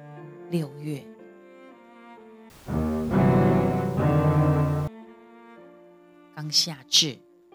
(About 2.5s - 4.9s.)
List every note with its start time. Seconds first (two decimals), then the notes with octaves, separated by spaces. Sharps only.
2.67 D#2
3.09 G1 C3 E3 F#3 C4
3.95 F2 D3 D#3